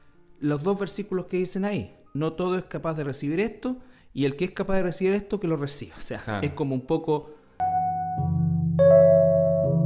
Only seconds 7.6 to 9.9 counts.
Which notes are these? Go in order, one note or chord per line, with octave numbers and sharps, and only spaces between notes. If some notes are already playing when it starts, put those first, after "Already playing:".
Already playing: F#2 E3 F#5
F#2 C#3 E3
C#5
E5
C#3 E3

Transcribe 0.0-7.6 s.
los dos versículos que dicen ahí. No todo es capaz de recibir esto y el que es capaz de recibir esto, que lo reciba. O sea, es como un poco,